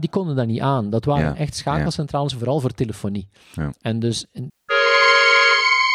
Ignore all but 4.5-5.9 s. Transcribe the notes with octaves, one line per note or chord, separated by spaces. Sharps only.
G#4 A#4 C#5 C6 C#7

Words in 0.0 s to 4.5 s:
die konden dat niet aan. Dat waren Ja, echt schakelcentrales, vooral voor telefonie. Ja. En dus